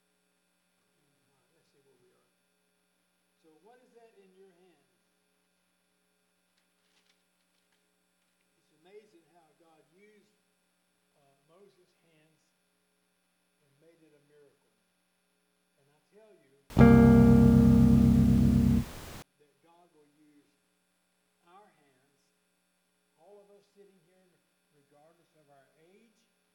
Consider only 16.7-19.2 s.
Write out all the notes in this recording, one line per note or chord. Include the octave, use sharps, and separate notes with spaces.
F#1 C2 A#3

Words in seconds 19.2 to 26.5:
that God will use our hands, all of us sitting here, regardless of our age,